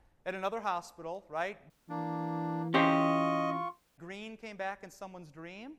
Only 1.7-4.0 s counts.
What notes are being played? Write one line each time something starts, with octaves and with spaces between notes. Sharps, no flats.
E3 A#3 D4
C#4 F4 G4 C5 D#5 C#6